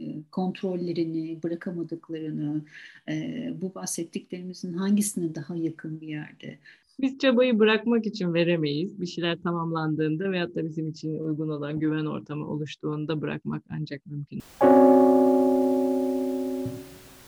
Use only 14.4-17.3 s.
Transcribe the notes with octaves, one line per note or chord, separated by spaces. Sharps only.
C4 C#4 F#4 C#5 D5 G#5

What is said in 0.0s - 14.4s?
kontrollerini, bırakamadıklarını, e, bu bahsettiklerimizin hangisine daha yakın bir yerde biz çabayı bırakmak için veremeyiz. Bir şeyler tamamlandığında veyahut da bizim için uygun olan güven ortamı oluştuğunda bırakmak ancak mümkün